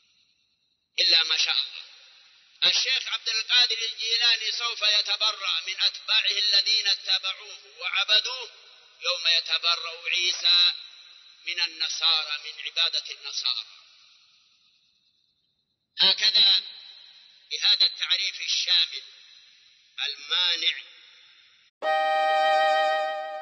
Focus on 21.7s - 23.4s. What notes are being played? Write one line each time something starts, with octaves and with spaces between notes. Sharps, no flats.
D#5 G5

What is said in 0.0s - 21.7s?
إلا ما شاء الله. الشيخ عبد القادر الجيلاني سوف يتبرأ من أتباعه الذين اتبعوه وعبدوه يوم يتبرأ عيسى من النصارى من عبادة النصارى. هكذا بهذا التعريف الشامل المانع.